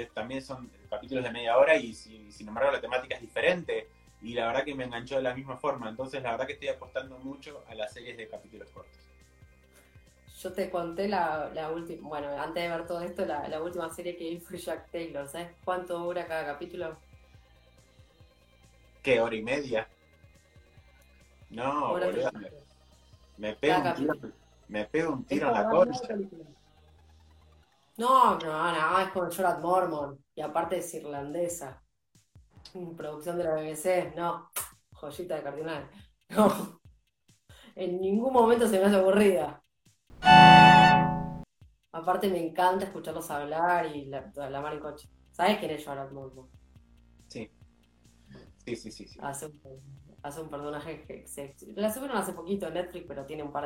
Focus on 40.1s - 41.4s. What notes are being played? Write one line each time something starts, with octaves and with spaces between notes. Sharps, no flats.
E2 C#3 E3 G3 F#5 A5